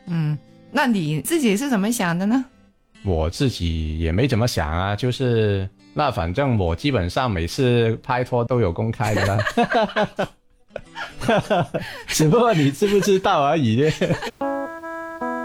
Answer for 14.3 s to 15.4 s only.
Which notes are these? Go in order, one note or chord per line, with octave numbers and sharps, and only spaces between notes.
C#4 E4
E4
B3 E4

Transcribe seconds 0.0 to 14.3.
嗯，那你自己是怎么想的呢？我自己也没怎么想啊，就是那反正我基本上每次拍拖都有公开的啦。只不过你知不知道而已。